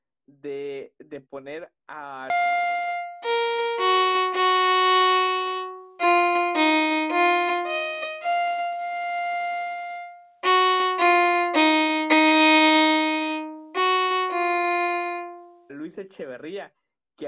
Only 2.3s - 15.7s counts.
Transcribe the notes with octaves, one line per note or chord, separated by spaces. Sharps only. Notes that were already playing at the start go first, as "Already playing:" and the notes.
Already playing: F5
A#4
F#4
F#4
F4
D#4
F4
D#5
F5
F5
F#4
F4
D#4
D#4
F#4
F4